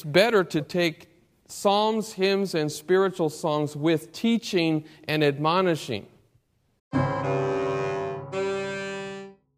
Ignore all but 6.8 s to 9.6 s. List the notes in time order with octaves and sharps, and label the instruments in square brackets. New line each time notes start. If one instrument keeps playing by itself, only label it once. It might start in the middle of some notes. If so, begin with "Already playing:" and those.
[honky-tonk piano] G#1 C#2 C#4 [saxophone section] C4 E4 C5
[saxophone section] G2
G3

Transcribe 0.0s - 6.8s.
better to take psalms, hymns, and spiritual songs with teaching and admonishing.